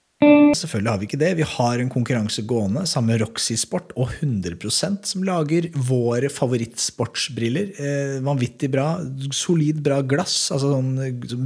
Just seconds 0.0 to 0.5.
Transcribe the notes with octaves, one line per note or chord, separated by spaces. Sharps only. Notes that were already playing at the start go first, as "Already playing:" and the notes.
D4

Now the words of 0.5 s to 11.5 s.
selvfølgelig har Vi ikke det. Vi har en konkurranse gående sammen med Roxy Sport og 100% som lager våre favorittsportsbriller. Eh, vanvittig bra. Solid, bra glass. altså sånn, som